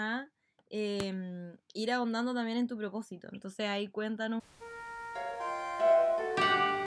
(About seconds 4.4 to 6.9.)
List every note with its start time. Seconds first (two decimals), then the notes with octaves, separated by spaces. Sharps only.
4.61 A#4
5.15 C#5 F5
5.40 F4 D#5 G5 C6
5.79 B4 E5 F#5
6.18 F#4 A4
6.37 D4 G4 F#5 D6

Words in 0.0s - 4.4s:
a em, ir ahondando también en tu propósito. Entonces ahí cuéntanos